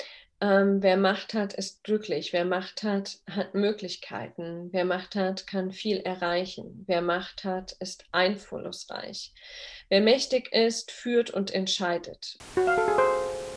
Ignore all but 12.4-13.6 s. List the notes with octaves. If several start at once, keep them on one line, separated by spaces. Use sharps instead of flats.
F#4
F5
A4
G#4
C5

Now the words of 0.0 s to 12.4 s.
Ähm, wer Macht hat, ist glücklich. Wer Macht hat, hat Möglichkeiten. Wer Macht hat, kann viel erreichen. Wer Macht hat, ist einflussreich. Wer mächtig ist, führt und entscheidet.